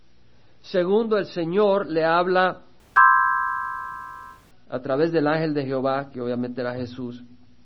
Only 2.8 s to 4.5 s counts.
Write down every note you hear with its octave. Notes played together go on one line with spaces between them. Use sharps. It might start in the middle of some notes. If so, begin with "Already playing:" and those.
B5 C6 D6 E6 G6 G#6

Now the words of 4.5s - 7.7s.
a través del ángel de Jehová, que obviamente era Jesús,